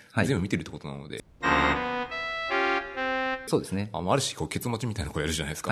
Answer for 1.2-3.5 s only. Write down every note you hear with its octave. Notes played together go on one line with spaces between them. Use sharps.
D2 C#3 F3 A#3 C5 A#6
B3
E5
C#4 F4 G4
C4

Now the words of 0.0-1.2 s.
はい、全部見てるってことなので。